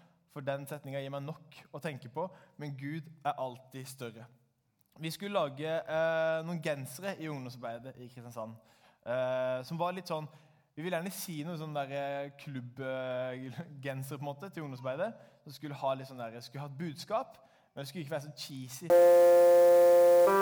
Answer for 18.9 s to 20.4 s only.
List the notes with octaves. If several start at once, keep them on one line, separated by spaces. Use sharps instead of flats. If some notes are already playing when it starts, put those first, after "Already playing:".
Already playing: F3
G3